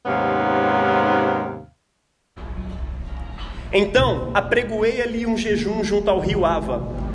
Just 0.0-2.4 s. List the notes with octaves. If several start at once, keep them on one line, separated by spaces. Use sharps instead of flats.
D#2 G#2 C3 B3 C#4 F5